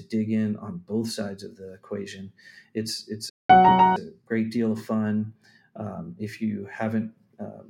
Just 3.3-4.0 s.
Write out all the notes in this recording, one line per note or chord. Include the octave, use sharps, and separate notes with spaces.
F#3 F#5
F#3 A#5
A#5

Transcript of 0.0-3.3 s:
dig in on both sides of the equation. It's it's